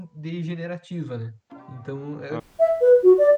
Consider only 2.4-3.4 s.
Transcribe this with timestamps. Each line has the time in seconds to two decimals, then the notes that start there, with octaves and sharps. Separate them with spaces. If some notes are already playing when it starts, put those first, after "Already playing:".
2.59 E5
2.81 B4
3.03 F#4
3.18 D5